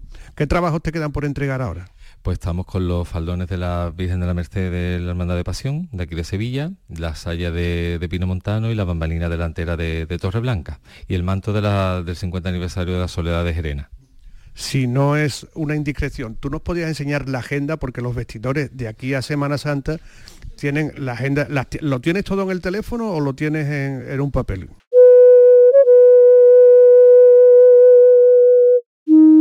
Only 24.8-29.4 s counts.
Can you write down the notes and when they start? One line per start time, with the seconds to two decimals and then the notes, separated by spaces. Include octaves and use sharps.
24.94 B4
25.73 C#5
25.85 B4
29.08 D#4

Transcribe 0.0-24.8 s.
¿Qué trabajos te quedan por entregar ahora? Pues estamos con los faldones de la Virgen de la Merced de la Hermandad de Pasión, de aquí de Sevilla, la saya de, Pino Montano y la bambalina delantera de, de Torre Blanca y el manto de del 50 aniversario de la Soledad de Jerena si no es una indiscreción. Tú nos podías enseñar la agenda porque los vestidores de aquí a Semana Santa tienen la agenda. ¿Lo tienes todo en el teléfono o lo tienes en, un papel?